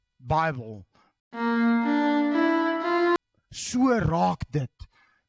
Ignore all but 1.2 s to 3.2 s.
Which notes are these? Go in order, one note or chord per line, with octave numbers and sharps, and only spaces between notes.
A#3
D4
E4
F4